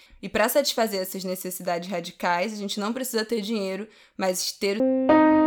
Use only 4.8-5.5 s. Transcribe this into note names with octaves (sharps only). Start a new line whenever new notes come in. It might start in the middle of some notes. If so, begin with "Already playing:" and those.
Already playing: C4
D#4